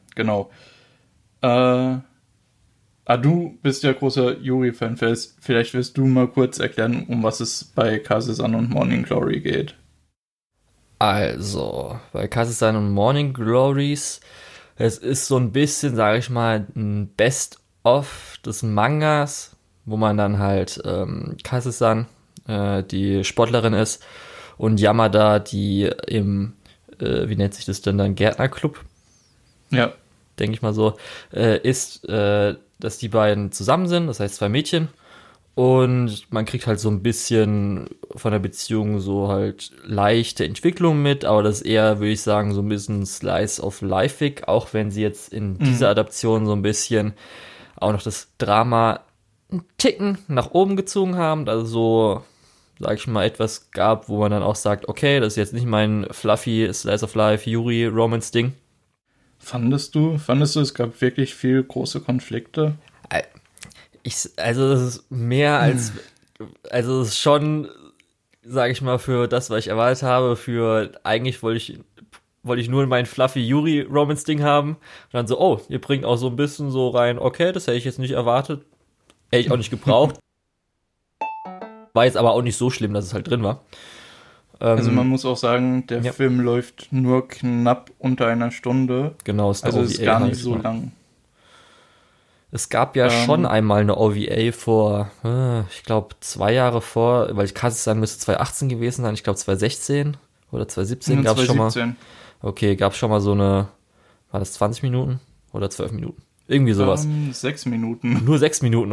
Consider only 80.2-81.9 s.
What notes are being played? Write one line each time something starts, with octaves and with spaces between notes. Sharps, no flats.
A5
F#3
A3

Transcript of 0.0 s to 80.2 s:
genau. Äh, ah, du bist ja großer Yuri-Fan. Vielleicht wirst du mal kurz erklären, um was es bei Kase-san und Morning Glory geht. Also, bei Kase-san und Morning Glories, es ist so ein bisschen, sage ich mal, ein Best-of des Mangas wo man dann halt ähm, Kase-san, äh, die Sportlerin ist, und Yamada, die im, äh, wie nennt sich das denn dann, Gärtnerclub? Ja. Denke ich mal so, äh, ist, äh, dass die beiden zusammen sind, das heißt zwei Mädchen. Und man kriegt halt so ein bisschen von der Beziehung so halt leichte Entwicklung mit, aber das ist eher, würde ich sagen, so ein bisschen Slice of Life, auch wenn sie jetzt in mhm. dieser Adaption so ein bisschen auch noch das Drama einen Ticken nach oben gezogen haben, also so, sag ich mal, etwas gab, wo man dann auch sagt, okay, das ist jetzt nicht mein fluffy Slice of Life Yuri Romance Ding. Fandest du, fandest du, es gab wirklich viel große Konflikte? Ich, also das ist mehr als, also es ist schon, sag ich mal, für das, was ich erwartet habe, für eigentlich wollte ich wollte ich nur mein fluffy Yuri Romance Ding haben. Und dann so, oh, ihr bringt auch so ein bisschen so rein, okay, das hätte ich jetzt nicht erwartet. Hätte ich auch nicht gebraucht,